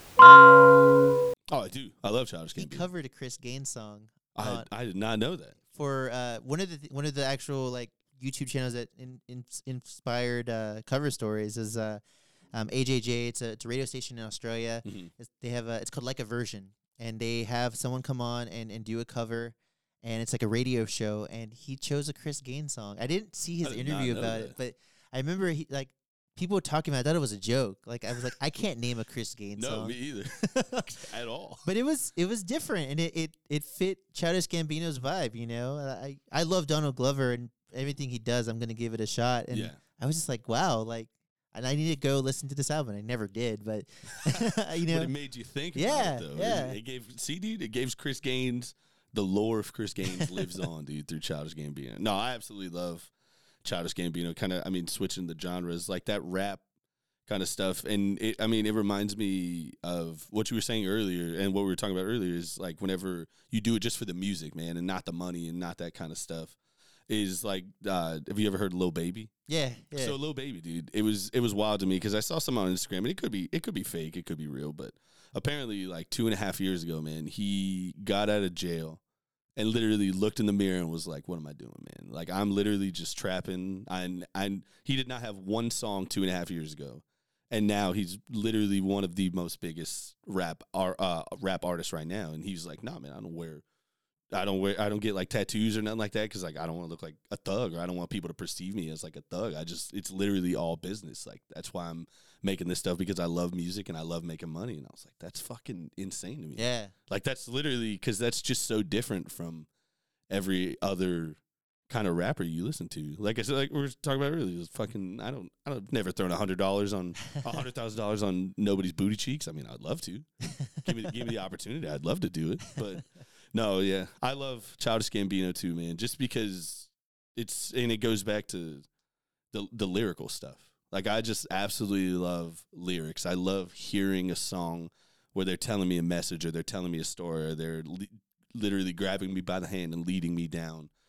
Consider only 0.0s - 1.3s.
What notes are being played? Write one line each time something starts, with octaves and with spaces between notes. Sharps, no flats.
C#3 B4 C6 F6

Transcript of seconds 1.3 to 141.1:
Oh, I do. I love Childish He Gambino. covered a Chris Gaines song I on, I did not know that. for uh, one of the th- one of the actual like YouTube channels that in, in, inspired uh, cover stories is uh, um, AJJ. It's a it's a radio station in Australia. Mhm. It's, they have a it's called like a version, and they have someone come on and, and do a cover, and it's like a radio show. And he chose a Chris Gaines song. I didn't see his I did not interview know about it, but I remember he like people were talking about. it. I thought it was a joke. Like I was like, I can't name a Chris Gaines No, song. me either. At all. But it was it was different, and it it, it fit Childish Gambino's vibe. You know, I I love Donald Glover and everything he does. I'm gonna give it a shot. And Yeah. I was just like, wow, like, and I need to go listen to this album. I never did, but you know, But it made you think about Yeah, it, though. yeah. It, it gave, see, dude, it gave Chris Gaines, the lore of Chris Gaines lives on, dude, through Childish Gambino. No, I absolutely love Childish Gambino. Kind of, I mean, switching the genres, like that rap kind of stuff. And it, I mean, it reminds me of what you were saying earlier and what we were talking about earlier is like whenever you do it just for the music, man, and not the money and not that kind of stuff. Is like, uh, have you ever heard Lil Baby? yeah, yeah. So Lil Baby, dude, it was it was wild to me because I saw some on Instagram and it could be it could be fake, it could be real, but apparently like two and a half years ago, man, he got out of jail and literally looked in the mirror and was like, "What am I doing, man? Like I'm literally just trapping." And and he did not have one song two and a half years ago, and now he's literally one of the most biggest rap uh, rap artists right now. And he's like, "Nah, man, I don't wear." I don't wear, I don't get like tattoos or nothing like that because like I don't want to look like a thug or I don't want people to perceive me as like a thug. I just it's literally all business. Like that's why I'm making this stuff because I love music and I love making money. And I was like, that's fucking insane to me. yeah, Like that's literally because that's just so different from every other kind of rapper you listen to. Like I said, like we were talking about earlier, it fucking. I don't. I don't never thrown a hundred dollars on a hundred thousand dollars on nobody's booty cheeks. I mean, I'd love to. give me give me the opportunity. I'd love to do it. But no, yeah, I love Childish Gambino too, man. Just because it's and it goes back to the the lyrical stuff. Like I just absolutely love lyrics. I love hearing a song where they're telling me a message or they're telling me a story or they're li- literally grabbing me by the hand and leading me down